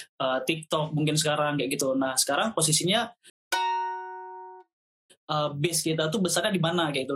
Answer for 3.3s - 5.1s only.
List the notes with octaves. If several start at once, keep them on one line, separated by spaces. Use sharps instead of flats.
F#4 A#5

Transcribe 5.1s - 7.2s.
uh, base kita tuh besarnya di mana kayak gitu.